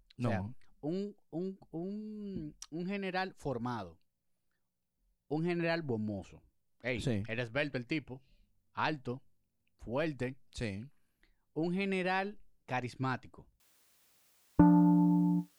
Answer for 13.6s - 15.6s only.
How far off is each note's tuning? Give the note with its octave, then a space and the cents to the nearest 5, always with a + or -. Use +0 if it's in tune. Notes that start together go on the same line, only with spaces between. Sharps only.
F3 +0 D4 +0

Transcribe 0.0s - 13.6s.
No, sea, un, un, un, un general formado, un general bomoso. Ey, Sí. eres esbelto el tipo, alto, fuerte. sí, Un general carismático.